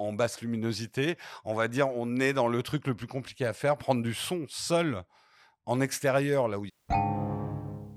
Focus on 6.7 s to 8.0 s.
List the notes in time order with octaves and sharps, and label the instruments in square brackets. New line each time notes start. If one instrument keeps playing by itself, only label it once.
[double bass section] C#2 G#2 [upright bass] D3 [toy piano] F5 G5 A5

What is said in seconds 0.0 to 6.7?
en basse luminosité. On va dire, on est dans le truc le plus compliqué à faire, prendre du son seul en extérieur, là où il